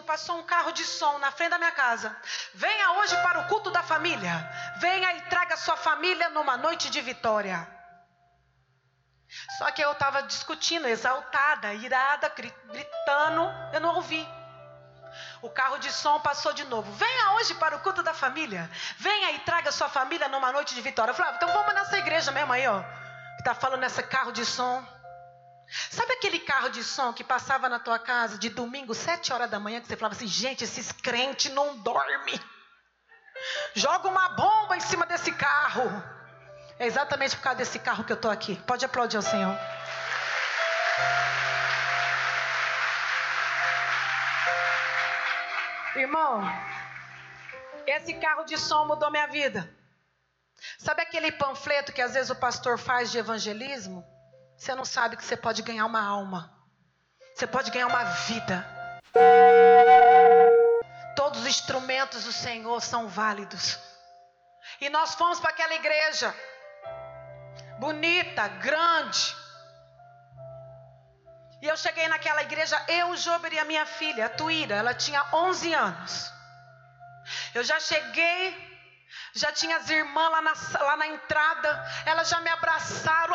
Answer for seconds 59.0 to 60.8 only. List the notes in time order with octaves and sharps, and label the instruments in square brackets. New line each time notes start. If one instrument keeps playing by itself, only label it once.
[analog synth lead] A#4 [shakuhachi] F#5